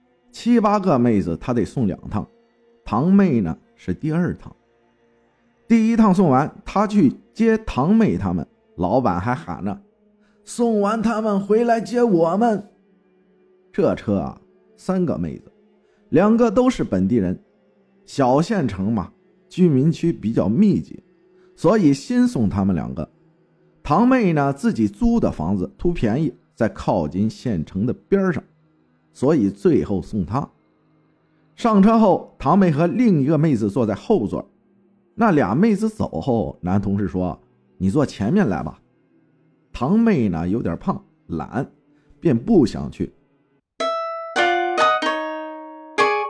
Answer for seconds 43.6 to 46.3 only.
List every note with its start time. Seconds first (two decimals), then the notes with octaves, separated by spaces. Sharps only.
43.80 E5
44.36 F4 D5 F#5
44.78 D#5 F#5 A5 D#6
45.02 D#4 C#5
45.98 G#4 D5 G#5 C#6